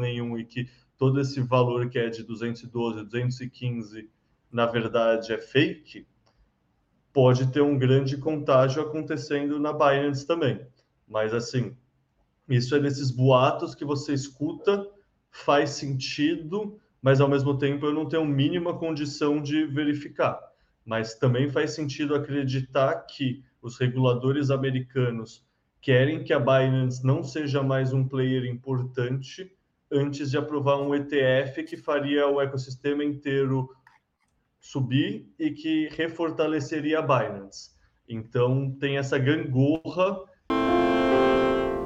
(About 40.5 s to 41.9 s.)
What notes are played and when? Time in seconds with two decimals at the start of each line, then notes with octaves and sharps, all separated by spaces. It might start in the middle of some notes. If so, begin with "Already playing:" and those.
Already playing: A#2 A3 C4 E4
40.68 F4
41.12 G4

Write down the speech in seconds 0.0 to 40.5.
nenhum e que todo esse valor que é de 212, 215, na verdade é fake, pode ter um grande contágio acontecendo na Binance também. Mas assim, isso é nesses boatos que você escuta, faz sentido, mas ao mesmo tempo eu não tenho mínima condição de verificar. Mas também faz sentido acreditar que os reguladores americanos querem que a Binance não seja mais um player importante antes de aprovar um ETF que faria o ecossistema inteiro subir e que refortaleceria a Binance. Então tem essa gangorra,